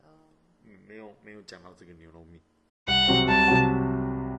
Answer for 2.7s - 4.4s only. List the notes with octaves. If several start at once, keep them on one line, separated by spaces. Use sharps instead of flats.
C2 F#5
C3 F#3 C4 F#4
C2 A5
C3 F#3 C4 F#4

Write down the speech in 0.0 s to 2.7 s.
哦，嗯，没有没有讲到这个牛肉面，